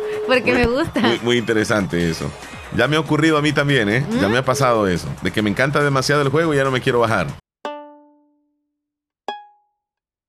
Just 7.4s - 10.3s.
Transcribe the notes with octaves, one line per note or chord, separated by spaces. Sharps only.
D4
G#5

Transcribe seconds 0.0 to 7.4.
Porque me gusta. muy interesante eso. Ya me ha ocurrido a mí también, ¿eh? Ya me ha pasado eso. De que me encanta demasiado el juego y ya no me quiero bajar.